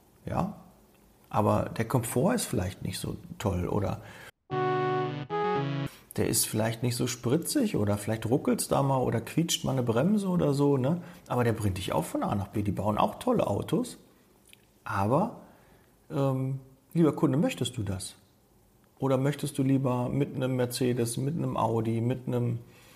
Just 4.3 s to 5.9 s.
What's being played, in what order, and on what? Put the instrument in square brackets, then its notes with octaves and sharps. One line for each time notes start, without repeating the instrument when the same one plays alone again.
[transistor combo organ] B2 D3 [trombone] F#4
[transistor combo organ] E3 [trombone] G#4
[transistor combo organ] F#3
C#3 E3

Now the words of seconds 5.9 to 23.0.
der ist vielleicht nicht so spritzig oder vielleicht ruckelt es da mal oder quietscht mal eine Bremse oder so. Ne? Aber der bringt dich auch von A nach B. Die bauen auch tolle Autos. Aber, ähm, lieber Kunde, möchtest du das? Oder möchtest du lieber mit einem Mercedes, mit einem Audi, mit einem